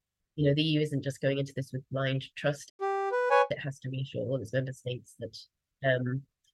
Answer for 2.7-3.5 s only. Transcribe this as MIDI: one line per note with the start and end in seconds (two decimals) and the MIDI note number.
2.81 3.09 67
3.12 3.30 71
3.30 3.42 71
3.30 3.42 73
3.30 3.42 80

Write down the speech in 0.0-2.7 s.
you know, the EU isn't just going into this with blind trust.